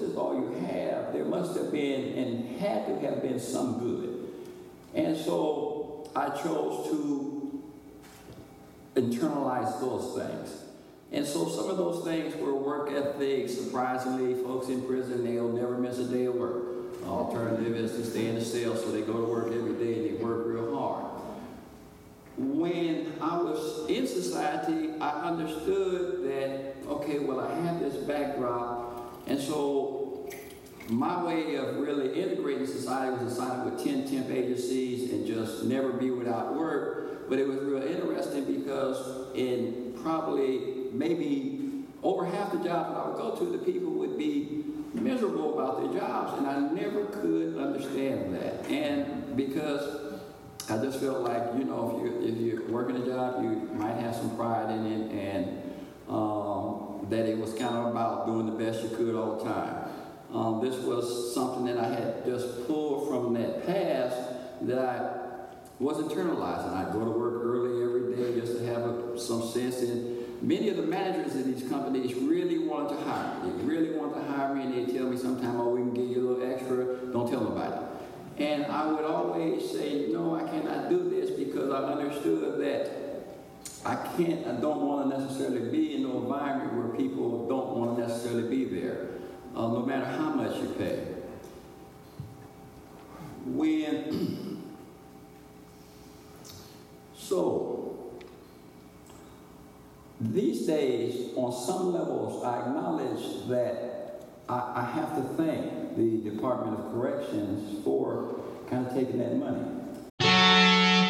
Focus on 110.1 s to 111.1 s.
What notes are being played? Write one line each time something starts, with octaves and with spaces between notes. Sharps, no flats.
F#3 F#4 A4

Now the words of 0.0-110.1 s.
is all you have. There must have been and had to have been some good. And so I chose to internalize those things. And so some of those things were work ethic. Surprisingly, folks in prison, they'll never miss a day of work. Alternative is to stay in the cell, so they go to work every day and they work real hard. When I was in society, I understood that, okay, well, I have this backdrop, and so my way of really integrating society was to sign up with 10 temp agencies and just never be without work. But it was real interesting because in probably maybe over half the jobs that I would go to, the people would be miserable about their jobs, and I never could understand that. And because I just felt like, you know, if you if you're working a job, you might have some pride in it, and um, that it was kind of about doing the best you could all the time. Um, this was something that I had just pulled from that past that I was internalizing. I'd go to work early every day just to have a, some sense in many of the managers in these companies really want to hire me. They really want to hire me, and they tell me sometimes, oh, we can give you a little extra, don't tell nobody. And I would always say, no, I cannot do this because I understood that I can't, I don't want to necessarily be in an environment where people don't want to necessarily be there, uh, no matter how much you pay. When, so, these days, on some levels, I acknowledge that I, I have to thank the Department of Corrections for kind of taking that money.